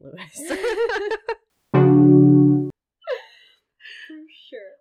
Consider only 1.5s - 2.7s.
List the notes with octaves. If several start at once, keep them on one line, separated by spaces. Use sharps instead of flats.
C#3 F3 D4 F#4